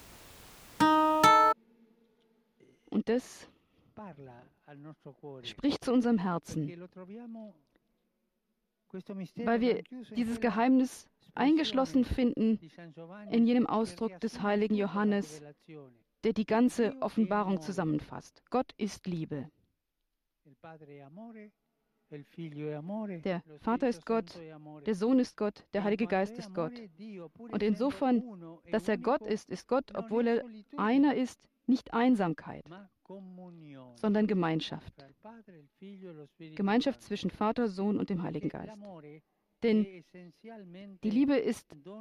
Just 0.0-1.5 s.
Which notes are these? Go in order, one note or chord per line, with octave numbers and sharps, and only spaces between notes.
D#4
A4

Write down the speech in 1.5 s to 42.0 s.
Und das spricht zu unserem Herzen, weil wir dieses Geheimnis eingeschlossen finden in jenem Ausdruck des heiligen Johannes, der die ganze Offenbarung zusammenfasst. Gott ist Liebe. Der Vater ist Gott. Der Sohn ist Gott, der Heilige Geist ist Gott. Und insofern, Dass er Gott ist, ist Gott, obwohl er einer ist, nicht Einsamkeit, sondern Gemeinschaft. Gemeinschaft zwischen Vater, Sohn und dem Heiligen Geist. Denn die Liebe ist